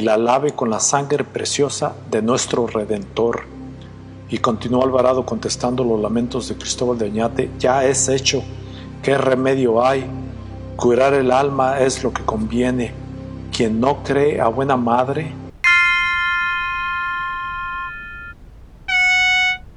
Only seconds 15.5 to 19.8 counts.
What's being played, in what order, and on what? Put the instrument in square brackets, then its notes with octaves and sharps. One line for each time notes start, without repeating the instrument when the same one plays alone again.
[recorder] C6 [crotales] F6 A6 D#7 [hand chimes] C7
[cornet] F#5